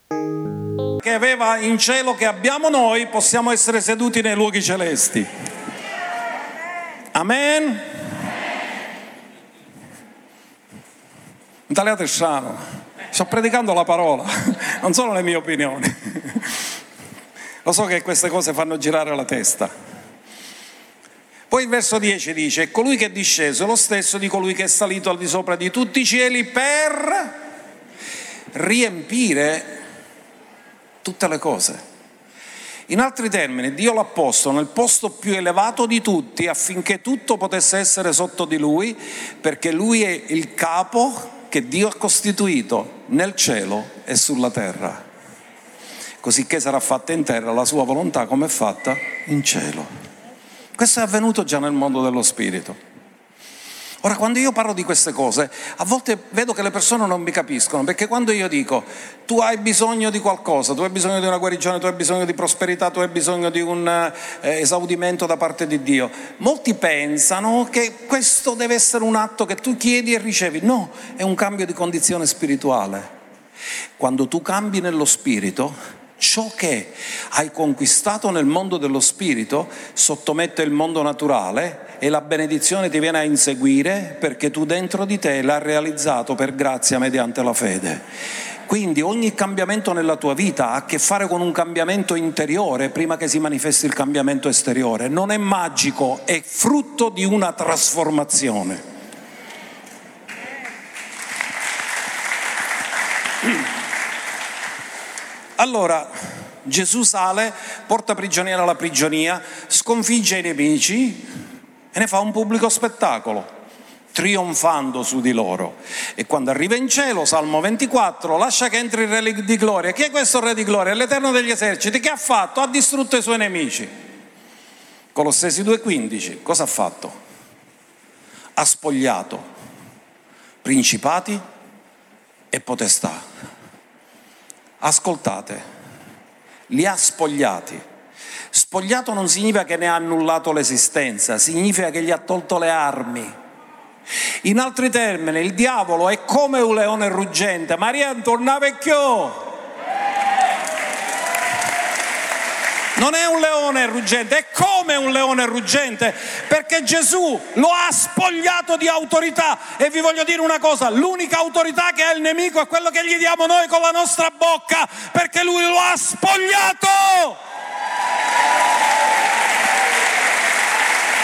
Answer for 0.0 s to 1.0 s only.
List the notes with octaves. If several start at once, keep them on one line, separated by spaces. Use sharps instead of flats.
D#3 G#4
G#2
C4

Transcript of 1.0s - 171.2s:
che aveva in cielo che abbiamo noi possiamo essere seduti nei luoghi celesti. Amen. Italiate strano, sto predicando la parola, non sono le mie opinioni. Lo so che queste cose fanno girare la testa. Poi il verso 10 dice, colui che è disceso è lo stesso di colui che è salito al di sopra di tutti i cieli per riempire tutte le cose. In altri termini, Dio l'ha posto nel posto più elevato di tutti affinché tutto potesse essere sotto di lui, perché lui è il capo che Dio ha costituito nel cielo e sulla terra. Così che sarà fatta in terra la sua volontà come è fatta in cielo. Questo è avvenuto già nel mondo dello spirito. Ora, quando io parlo di queste cose, a volte vedo che le persone non mi capiscono, perché quando io dico tu hai bisogno di qualcosa, tu hai bisogno di una guarigione, tu hai bisogno di prosperità, tu hai bisogno di un eh, esaudimento da parte di Dio, molti pensano che questo deve essere un atto che tu chiedi e ricevi. No, è un cambio di condizione spirituale. Quando tu cambi nello spirito, ciò che hai conquistato nel mondo dello spirito sottomette il mondo naturale e la benedizione ti viene a inseguire perché tu dentro di te l'hai realizzato per grazia mediante la fede. Quindi ogni cambiamento nella tua vita ha a che fare con un cambiamento interiore prima che si manifesti il cambiamento esteriore. Non è magico, è frutto di una trasformazione. Allora Gesù sale, porta prigioniera la prigionia, sconfigge i nemici e ne fa un pubblico spettacolo trionfando su di loro. E quando arriva in cielo, Salmo 24, lascia che entri il Re di gloria. Chi è questo Re di gloria? L'Eterno degli eserciti. Che ha fatto? Ha distrutto i suoi nemici. Colossesi 2,15, cosa ha fatto? Ha spogliato principati e potestà ascoltate, li ha spogliati. Spogliato non significa che ne ha annullato l'esistenza, significa che gli ha tolto le armi. In altri termini, il diavolo è come un leone ruggente. Maria torna vecchio. Non è un leone ruggente, è come un leone ruggente, perché Gesù lo ha spogliato di autorità. E vi voglio dire una cosa, l'unica autorità che ha il nemico è quello che gli diamo noi con la nostra bocca, perché lui lo ha spogliato.